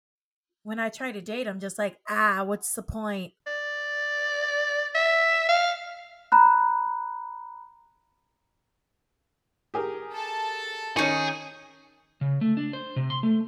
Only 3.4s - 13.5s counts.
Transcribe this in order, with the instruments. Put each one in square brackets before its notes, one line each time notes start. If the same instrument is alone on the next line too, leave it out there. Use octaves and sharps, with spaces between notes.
[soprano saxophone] D5
E5
F5
[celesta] A#5 B5 F#6
[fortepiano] G4 G#4 A#4
[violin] A4 A5
[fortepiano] D#3 C#4 [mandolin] D#4 C#6 [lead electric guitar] G#4
[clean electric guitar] C#3
A3
D4
C5
C3
C6
A3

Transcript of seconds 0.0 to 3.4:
when I try to date, I'm just like, ah, what's the point?